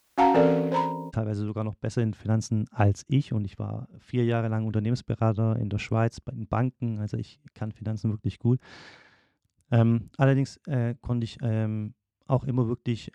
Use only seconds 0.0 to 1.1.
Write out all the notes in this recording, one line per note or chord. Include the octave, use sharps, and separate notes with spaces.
C#4 F#4 F5 F#5 A5 A#5
E3 C4 A4 A#4 D5
C5 A#5 B5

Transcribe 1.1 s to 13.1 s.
teilweise sogar noch besser in Finanzen als ich. Und ich war vier Jahre lang Unternehmensberater in der Schweiz bei den Banken. Also ich kann Finanzen wirklich gut. Ähm, allerdings äh, konnte ich ähm, auch immer wirklich